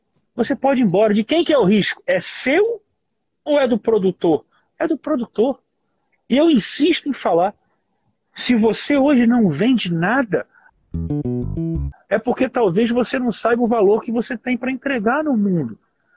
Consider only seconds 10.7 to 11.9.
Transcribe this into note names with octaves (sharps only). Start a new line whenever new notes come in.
E2
D3
B2
G1
E3
C#2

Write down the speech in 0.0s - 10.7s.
você pode ir embora. De quem que é o risco? É seu ou é do produtor? É do produtor. E eu insisto em falar, se você hoje não vende nada,